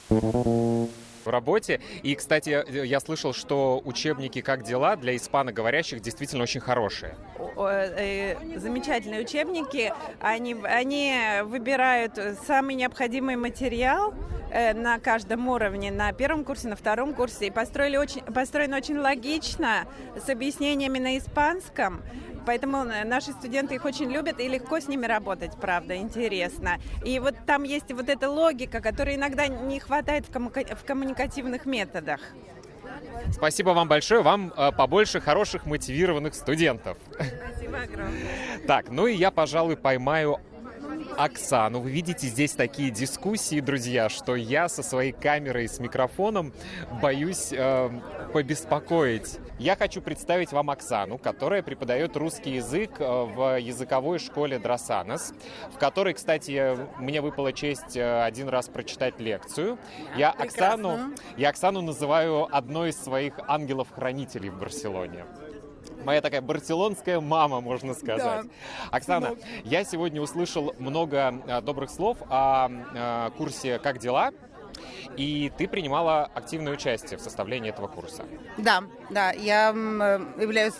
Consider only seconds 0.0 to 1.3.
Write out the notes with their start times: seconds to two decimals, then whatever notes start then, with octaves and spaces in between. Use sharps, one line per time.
0.11 A2
0.23 A2
0.34 B2
0.46 A#2